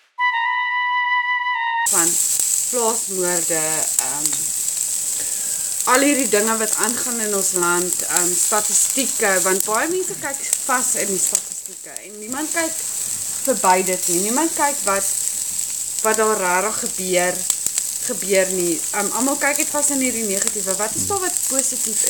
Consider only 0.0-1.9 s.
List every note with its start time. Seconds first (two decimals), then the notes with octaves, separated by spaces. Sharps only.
0.18 B5
0.33 A#5
0.46 B5
1.55 A#5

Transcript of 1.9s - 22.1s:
van plaasmoorde, um, al hierdie dinge wat aangaan in ons land, um, statistieke, want baie mense kyk vast in die statistieke, en niemand kyk voorbij dit nie, niemand kyk wat, wat al rarig gebeur, gebeur nie, um, allemaal kyk het vast in hierdie negatieve, wat is daar wat positief